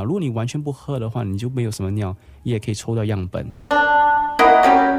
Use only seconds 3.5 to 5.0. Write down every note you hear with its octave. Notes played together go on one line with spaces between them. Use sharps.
D4
A#3 E4 D#5 F#5
F#3 G3 C#4 G4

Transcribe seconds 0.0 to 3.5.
如果你完全不喝的话，你就没有什么尿，你也可以抽到样本。